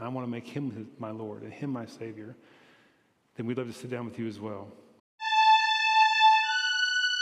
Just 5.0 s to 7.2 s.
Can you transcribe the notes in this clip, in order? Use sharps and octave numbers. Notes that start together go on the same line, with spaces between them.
A5
F#6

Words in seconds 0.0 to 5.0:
I want to make him his, my Lord and him my Savior. Then we'd love to sit down with you as well.